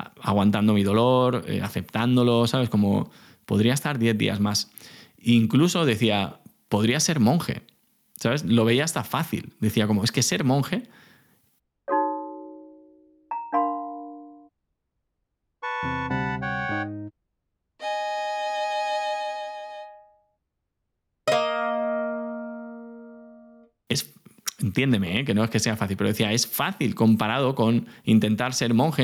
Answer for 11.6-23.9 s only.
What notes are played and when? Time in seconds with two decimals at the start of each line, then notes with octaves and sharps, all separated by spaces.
11.88 D#4 F#4 A4 C#5
13.31 A#5
13.52 D4 A#4 F5 B5 C6
15.63 B4 A5 C#6
15.83 E2 C3 C4
16.10 D2 C3 G3 F#5 A5 B5
16.42 C#5 F#5 G5
16.69 G#2 D#4
17.81 D#5 G#5
21.28 A#3 D#5